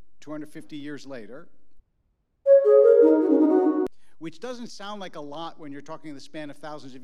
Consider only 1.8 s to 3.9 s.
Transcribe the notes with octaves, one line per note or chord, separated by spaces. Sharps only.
C#5
G#4
A#4
D#4
F#4
C#4
D#4
F#4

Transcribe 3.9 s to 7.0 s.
which doesn't sound like a lot when you're talking in the span of thousands of